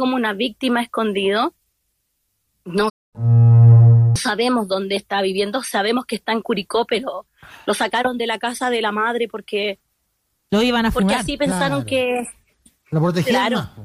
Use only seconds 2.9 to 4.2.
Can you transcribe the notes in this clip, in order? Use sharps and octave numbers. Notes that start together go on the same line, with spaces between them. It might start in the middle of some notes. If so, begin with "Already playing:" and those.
A#2